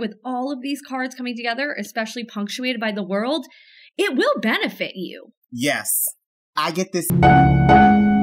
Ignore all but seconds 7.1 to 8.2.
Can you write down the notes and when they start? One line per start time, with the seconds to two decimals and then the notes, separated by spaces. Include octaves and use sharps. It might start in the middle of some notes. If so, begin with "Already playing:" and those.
Already playing: C#3 F3
7.21 C#2 F#5
7.45 C#2
7.69 G#3 F#5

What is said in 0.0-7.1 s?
with all of these cards coming together, especially punctuated by the world, it will benefit you. Yes. I get this